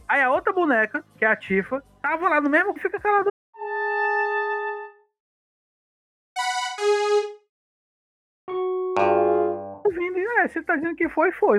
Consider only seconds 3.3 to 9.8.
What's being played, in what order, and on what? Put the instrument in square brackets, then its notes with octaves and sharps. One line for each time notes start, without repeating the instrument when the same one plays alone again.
[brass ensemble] G#4 A5
[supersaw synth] F#5 B5
G#4
[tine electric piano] F#4 C#6
[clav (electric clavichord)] G2 [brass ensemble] F4 G#4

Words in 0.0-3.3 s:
Aí a outra boneca, que é a Tifa, tava lá no mesmo que fica calado